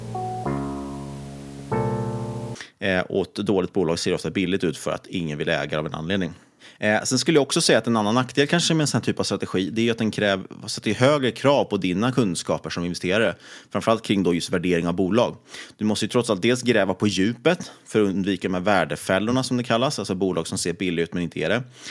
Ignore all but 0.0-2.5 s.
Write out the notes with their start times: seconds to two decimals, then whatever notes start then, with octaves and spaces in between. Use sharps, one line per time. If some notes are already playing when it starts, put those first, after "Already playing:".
Already playing: A#1 A2
0.15 F#4
0.45 C#2 C#3 F4
1.71 C2 A#2 A4